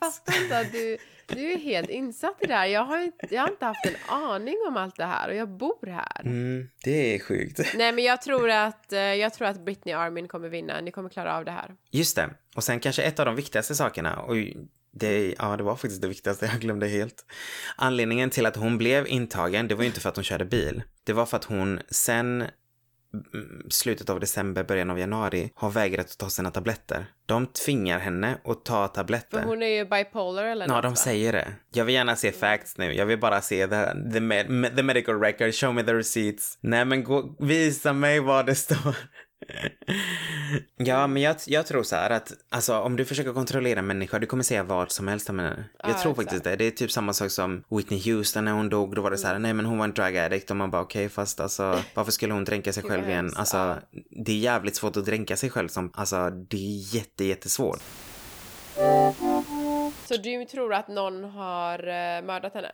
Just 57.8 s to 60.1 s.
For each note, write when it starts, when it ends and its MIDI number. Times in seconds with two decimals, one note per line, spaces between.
58.78 59.08 50
58.78 59.08 60
58.78 59.08 67
58.78 59.08 74
59.20 59.38 59
59.20 59.38 62
59.20 59.38 65
59.47 59.87 62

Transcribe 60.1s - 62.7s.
Så du tror att någon har eh, mördat henne?